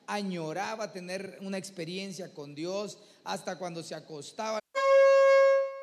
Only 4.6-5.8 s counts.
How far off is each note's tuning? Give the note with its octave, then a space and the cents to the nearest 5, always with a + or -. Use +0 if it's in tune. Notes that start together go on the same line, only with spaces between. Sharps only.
C#5 -30